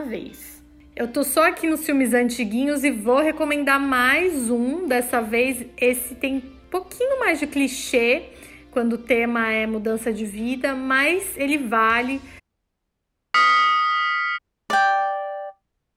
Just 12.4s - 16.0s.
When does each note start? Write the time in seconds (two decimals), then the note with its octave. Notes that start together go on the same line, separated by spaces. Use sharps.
13.34 D#6 F6 B6 C#7
14.70 D5 G5